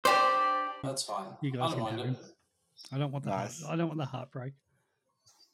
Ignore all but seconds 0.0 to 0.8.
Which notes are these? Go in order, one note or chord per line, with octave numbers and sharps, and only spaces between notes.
D4 G4 C5 D5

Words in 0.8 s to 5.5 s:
That's fine. you guys I don't can mind have it. I don't want the Nice. heart, I don't want the heartbreak.